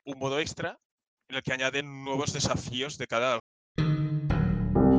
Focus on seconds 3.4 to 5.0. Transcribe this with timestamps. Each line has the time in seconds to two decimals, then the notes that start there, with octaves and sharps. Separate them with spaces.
3.78 D3 D#3
4.29 D#1 D2 F#3
4.75 C2